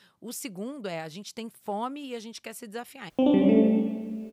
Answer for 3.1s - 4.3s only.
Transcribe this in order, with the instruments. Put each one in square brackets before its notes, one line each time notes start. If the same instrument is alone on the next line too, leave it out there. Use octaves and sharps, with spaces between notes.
[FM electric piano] C4
D4
G3
C#4
A3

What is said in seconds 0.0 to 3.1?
O segundo é a gente tem fome e a gente quer se desafiar.